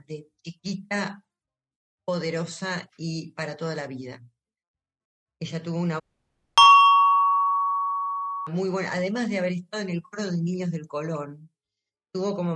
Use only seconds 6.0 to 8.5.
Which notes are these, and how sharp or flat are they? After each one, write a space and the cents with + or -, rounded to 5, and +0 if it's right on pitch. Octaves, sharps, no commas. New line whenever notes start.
A#5 +0 C#6 +20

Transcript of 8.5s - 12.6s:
muy buena, además de haber estado en el coro de niños del Colón, tuvo como